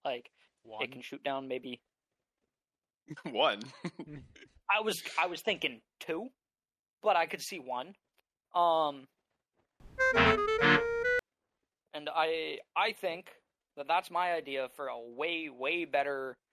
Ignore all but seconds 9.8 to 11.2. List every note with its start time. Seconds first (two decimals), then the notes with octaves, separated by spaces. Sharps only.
9.99 C5
10.14 E2 C#3 F#3 A3 C4 A#4
10.25 A4
10.37 G#4
10.48 A4
10.59 D3 F#3 A#3 D4 F4 A#4
11.04 B4